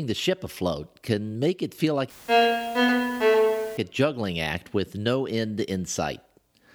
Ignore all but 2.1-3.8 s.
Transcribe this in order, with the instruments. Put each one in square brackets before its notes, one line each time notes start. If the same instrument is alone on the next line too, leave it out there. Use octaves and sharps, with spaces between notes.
[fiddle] A#3
B3
A3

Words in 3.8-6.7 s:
a juggling act with no end in sight.